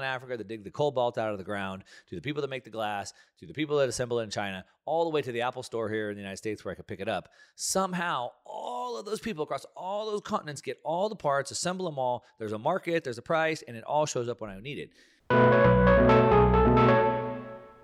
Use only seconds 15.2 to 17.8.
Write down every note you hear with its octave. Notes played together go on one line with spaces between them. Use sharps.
B2 A3 B4
C#5
B1 B4
C#5
B2 A3
A4
B1 G#4
A4
B2 A3
A4
C#5